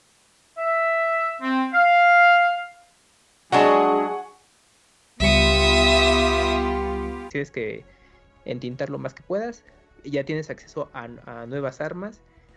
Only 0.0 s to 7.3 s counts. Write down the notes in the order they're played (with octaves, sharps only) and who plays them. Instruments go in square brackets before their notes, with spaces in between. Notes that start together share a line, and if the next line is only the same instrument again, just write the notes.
[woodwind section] E5
C4
F5
[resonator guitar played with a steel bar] F#3 G#3 D4 [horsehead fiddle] G#4 [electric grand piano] F#5 G#5 C#6
[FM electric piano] C#2 G3 C#7 [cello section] B3 F4 G4 [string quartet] E5 D#6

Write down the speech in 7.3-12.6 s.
tienes que entintar lo más que puedas. Ya tienes acceso a nuevas armas.